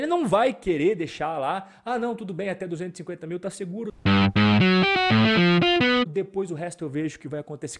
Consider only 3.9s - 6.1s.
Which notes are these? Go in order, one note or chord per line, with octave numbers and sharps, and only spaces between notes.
G2
G#2
F#3
G4
F#4
A2
A3
F3
F4
B3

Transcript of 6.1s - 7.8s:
depois o resto eu vejo o que vai acontecer.